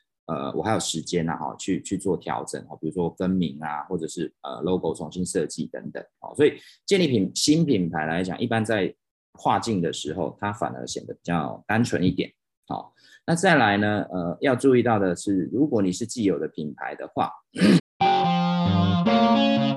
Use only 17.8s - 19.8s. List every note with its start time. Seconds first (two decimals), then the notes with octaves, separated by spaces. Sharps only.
18.01 F#3 G#4 G5
18.24 F3
18.65 G2
19.06 A3 A#3 C#5 F5
19.35 C#4
19.57 C#3